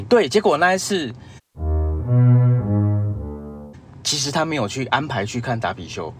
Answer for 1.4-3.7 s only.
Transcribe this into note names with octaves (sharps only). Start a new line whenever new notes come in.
D#2
B2
G#2
D2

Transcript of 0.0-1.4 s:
对，结果那一次。